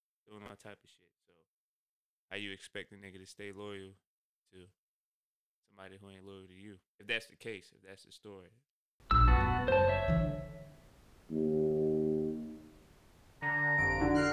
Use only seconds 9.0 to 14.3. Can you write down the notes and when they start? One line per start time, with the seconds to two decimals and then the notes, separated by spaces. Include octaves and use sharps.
9.11 A#1 E6
9.28 F#2 B3 F#4 A5
9.40 D#1
9.68 F#1 C5 A5
9.88 C#5 E5
10.08 D3 E3
11.31 D#2
13.42 D3 A#5
13.77 G1 F2 D7
14.00 D3 F#4
14.15 A#4 F6 F#6 C7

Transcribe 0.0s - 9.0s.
doing all type of shit. So how you expect a nigga to stay loyal to somebody who ain't loyal to you? If that's the case, if that's the story,